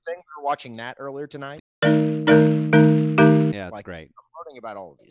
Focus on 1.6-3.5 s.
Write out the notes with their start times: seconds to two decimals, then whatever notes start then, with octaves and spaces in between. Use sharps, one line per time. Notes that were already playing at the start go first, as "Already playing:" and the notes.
1.82 D#3 A3 D#4 A#4 D5
2.27 D#3 A3 D#4 A#4 D5
2.73 D#3 A3 D#4
3.18 D#3 A3 D#4 G4